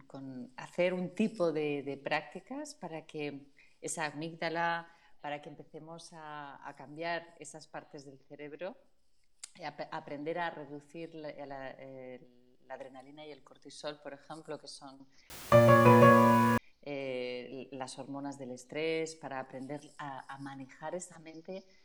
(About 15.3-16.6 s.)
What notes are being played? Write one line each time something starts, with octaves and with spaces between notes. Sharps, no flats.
A#2 D5
A#2 C#5
A#2 B4
A#2 C#5